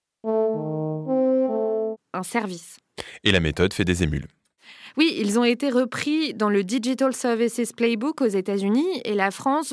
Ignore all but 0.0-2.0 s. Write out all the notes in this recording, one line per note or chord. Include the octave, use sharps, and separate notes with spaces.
A3
D#3
C4
A3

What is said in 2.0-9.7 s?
un service. Et la méthode fait des émules. Oui, ils ont été repris dans le Digital Services Playbook aux États-Unis et la France